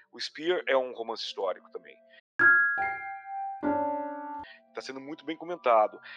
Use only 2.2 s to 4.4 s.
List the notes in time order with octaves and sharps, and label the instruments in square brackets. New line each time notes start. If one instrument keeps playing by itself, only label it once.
[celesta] F6 G#6
[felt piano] G5 C7
C#4 D4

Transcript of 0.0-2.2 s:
O Spear é um romance histórico também.